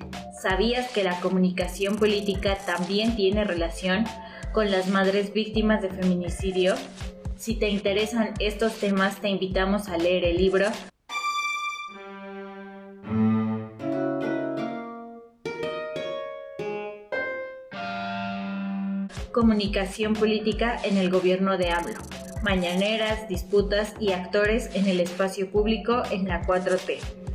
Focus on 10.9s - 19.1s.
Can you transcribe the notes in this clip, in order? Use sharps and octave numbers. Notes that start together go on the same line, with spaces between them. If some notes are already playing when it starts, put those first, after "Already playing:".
D6
G3
A2
C#3 E4
F#4
E4 A#4 B4 D#5
A#3 F5 C#6 D6
A#4
D#5
C#5
G#3
C5
G3 F5